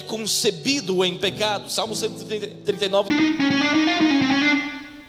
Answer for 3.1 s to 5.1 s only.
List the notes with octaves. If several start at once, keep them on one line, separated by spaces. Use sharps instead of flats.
D4
D#4
C#4
C#4
D4
D#4
F4
D#4
C#4
C4
C#4
D4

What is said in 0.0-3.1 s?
concebido em pecado. Salmo 139